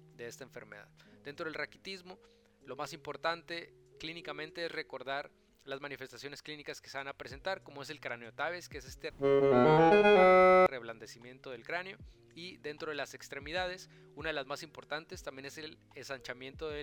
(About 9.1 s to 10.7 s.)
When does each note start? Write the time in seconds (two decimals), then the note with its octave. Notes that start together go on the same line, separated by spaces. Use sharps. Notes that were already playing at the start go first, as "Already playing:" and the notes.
9.22 C#3
9.41 C#3
9.52 B2
9.65 D#3
9.78 E3
9.91 G#3
10.02 G#3
10.16 F#3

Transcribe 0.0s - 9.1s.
de esta enfermedad. Dentro del raquitismo, lo más importante clínicamente es recordar las manifestaciones clínicas que se van a presentar, como es el craneotabes, que es este